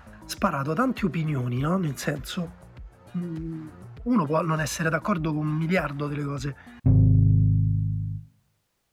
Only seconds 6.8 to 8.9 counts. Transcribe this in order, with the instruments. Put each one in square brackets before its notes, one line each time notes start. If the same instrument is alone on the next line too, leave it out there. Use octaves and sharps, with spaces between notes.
[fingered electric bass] G#1 C3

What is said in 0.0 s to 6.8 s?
sparato tante opinioni, no? Nel senso, mm, uno può non essere d'accordo con un miliardo delle cose